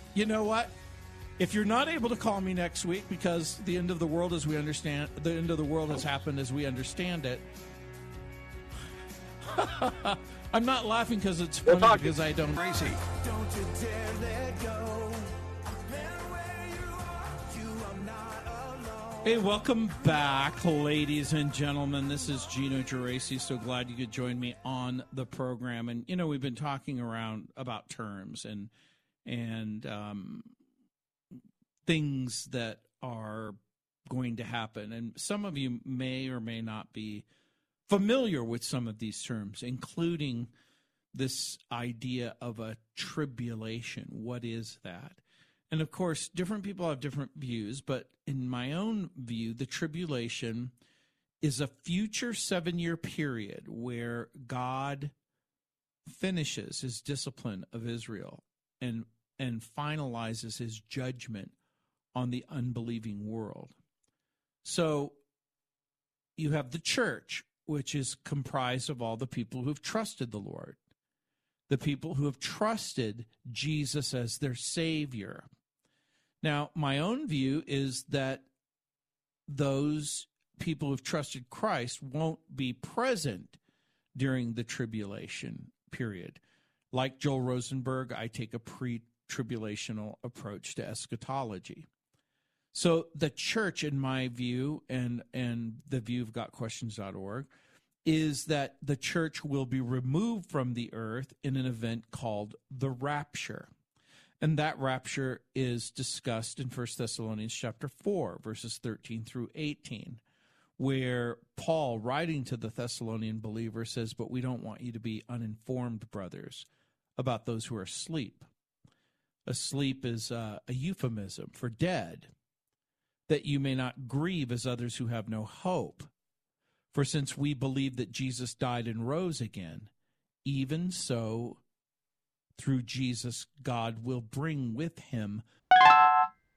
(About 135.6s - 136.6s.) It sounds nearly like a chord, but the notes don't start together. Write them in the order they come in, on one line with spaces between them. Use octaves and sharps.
F#5 G#6 C6 A5 E6